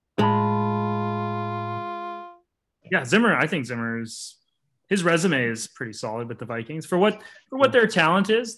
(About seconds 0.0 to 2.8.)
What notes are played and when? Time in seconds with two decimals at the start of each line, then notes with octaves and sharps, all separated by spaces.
0.19 A2 G#3 F4 A5 B5